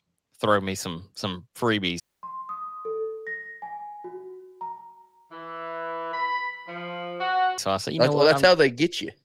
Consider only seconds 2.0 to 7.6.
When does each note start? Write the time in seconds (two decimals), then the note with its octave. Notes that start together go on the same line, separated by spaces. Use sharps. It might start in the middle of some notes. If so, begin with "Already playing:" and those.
2.23 C6
2.49 D#6
2.85 A4
3.27 A#6
3.62 G#5
4.04 F#4
4.61 A#5
5.32 E3
6.13 B5
6.68 F3
7.20 F#4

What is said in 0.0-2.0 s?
throw me some some freebies.